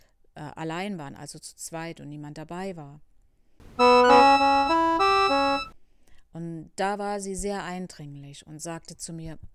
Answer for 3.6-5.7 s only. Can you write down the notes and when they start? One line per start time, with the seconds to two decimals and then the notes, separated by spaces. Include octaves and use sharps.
3.79 B3 E6
4.04 F#6
4.09 C#4 E6
4.39 C#4
4.69 E4
4.99 G4 E6
5.29 C#4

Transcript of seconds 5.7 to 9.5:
Und da war sie sehr eindringlich und sagte zu mir,